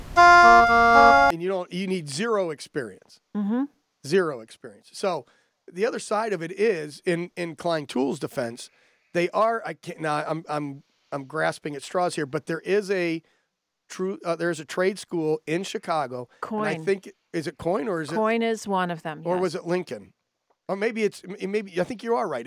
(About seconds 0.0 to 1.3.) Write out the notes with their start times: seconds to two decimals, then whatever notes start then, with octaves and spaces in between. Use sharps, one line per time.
0.17 F4 F5
0.43 A#3
0.68 A#3
0.94 C#4